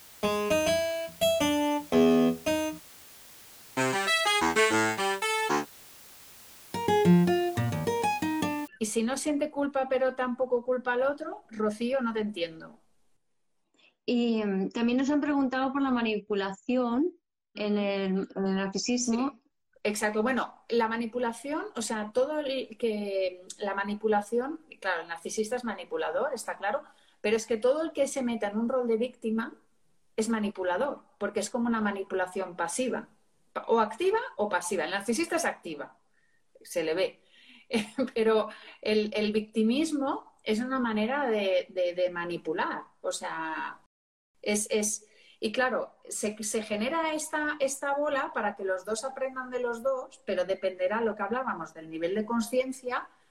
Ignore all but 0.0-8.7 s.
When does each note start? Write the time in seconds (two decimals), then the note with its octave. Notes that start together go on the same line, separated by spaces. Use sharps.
0.23 G#3
0.51 D#4
0.67 E4
1.22 E5
1.41 D4
1.92 E2
2.47 D#4
3.77 C3
3.93 G3
4.08 E5
4.26 G#4
4.42 E2
4.56 A3
4.71 A2
4.98 G3
5.22 A4
5.50 D2
6.74 A#4
6.88 G#4
7.05 F3
7.27 F4
7.57 A#2
7.72 D#2
7.87 A#4
8.03 G#5
8.22 D#4
8.42 D4